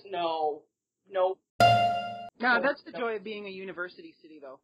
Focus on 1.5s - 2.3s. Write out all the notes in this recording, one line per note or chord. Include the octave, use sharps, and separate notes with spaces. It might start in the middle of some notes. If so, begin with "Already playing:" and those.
F5